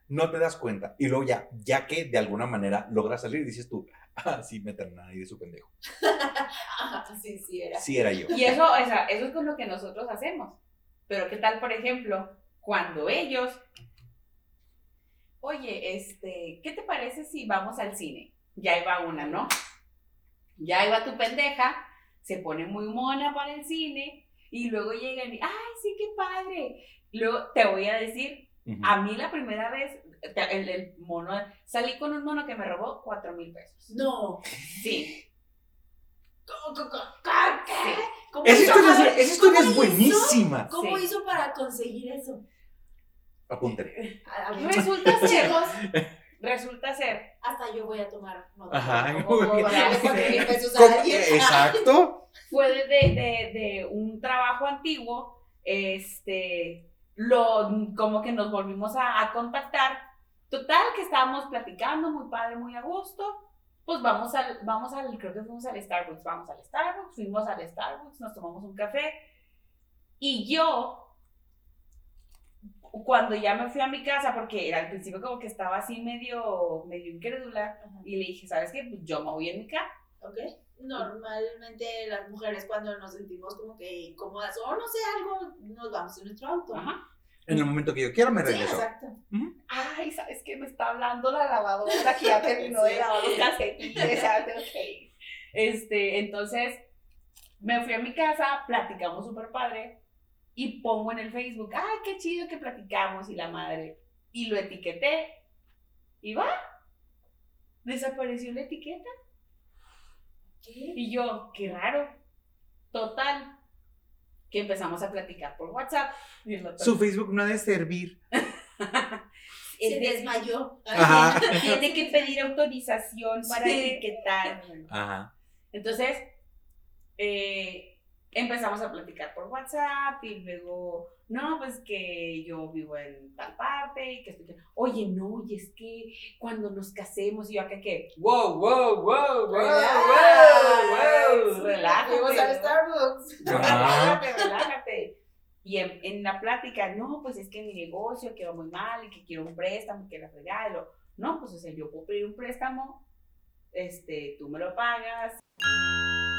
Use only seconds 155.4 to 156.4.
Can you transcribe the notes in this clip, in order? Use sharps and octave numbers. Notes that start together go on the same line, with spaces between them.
F2 F6 G#6 F7